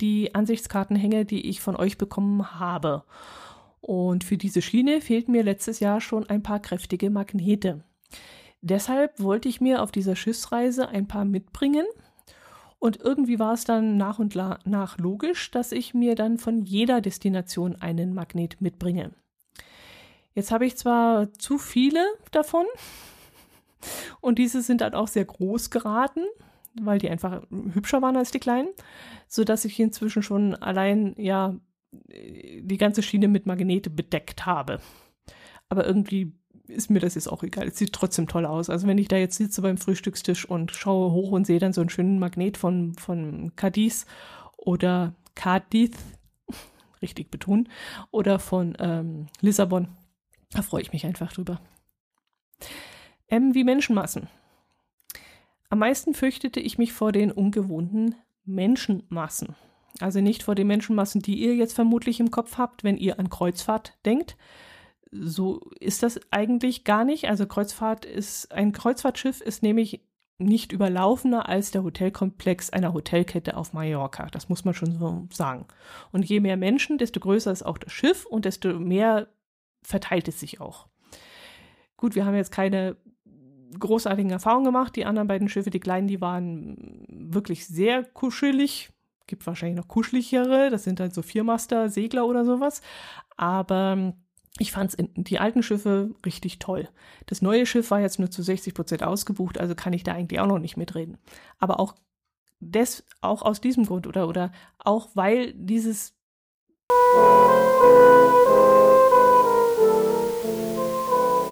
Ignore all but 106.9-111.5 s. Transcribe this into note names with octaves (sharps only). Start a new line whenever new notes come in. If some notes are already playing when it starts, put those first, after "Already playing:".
Already playing: B4
C#3 F#3 A3 C4
C5
C#3 E3 A3 C4 B4
C3 E3 G#3 C5
C3 D#3 G#3 C4 B4
A#4
E3 G3 A#3 A4
A#4
C#3 F3 A3
C5
D#3 F#3 A3 C4 B4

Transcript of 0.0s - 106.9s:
die Ansichtskarten hänge, die ich von euch bekommen habe. Und für diese Schiene fehlten mir letztes Jahr schon ein paar kräftige Magnete. Deshalb wollte ich mir auf dieser Schiffsreise ein paar mitbringen, und irgendwie war es dann nach und nach logisch, dass ich mir dann von jeder Destination einen Magnet mitbringe. Jetzt habe ich zwar zu viele davon und diese sind dann auch sehr groß geraten, weil die einfach hübscher waren als die kleinen, so dass ich inzwischen schon allein ja die ganze Schiene mit Magnete bedeckt habe. Aber irgendwie ist mir das jetzt auch egal. Es sieht trotzdem toll aus. Also wenn ich da jetzt sitze beim Frühstückstisch und schaue hoch und sehe dann so einen schönen Magnet von, von Cadiz oder Cadiz, richtig betonen, oder von ähm, Lissabon, da freue ich mich einfach drüber. M wie Menschenmassen. Am meisten fürchtete ich mich vor den ungewohnten Menschenmassen. Also nicht vor den Menschenmassen, die ihr jetzt vermutlich im Kopf habt, wenn ihr an Kreuzfahrt denkt, so ist das eigentlich gar nicht. Also Kreuzfahrt ist, ein Kreuzfahrtschiff ist nämlich nicht überlaufener als der Hotelkomplex einer Hotelkette auf Mallorca. Das muss man schon so sagen. Und je mehr Menschen, desto größer ist auch das Schiff und desto mehr verteilt es sich auch. Gut, wir haben jetzt keine großartigen Erfahrungen gemacht. Die anderen beiden Schiffe, die kleinen, die waren wirklich sehr kuschelig. Gibt wahrscheinlich noch kuscheligere. Das sind halt so Viermaster, Segler oder sowas. Aber ich fand die alten Schiffe richtig toll. Das neue Schiff war jetzt nur zu 60 Prozent ausgebucht, also kann ich da eigentlich auch noch nicht mitreden. Aber auch des, auch aus diesem Grund oder, oder auch weil dieses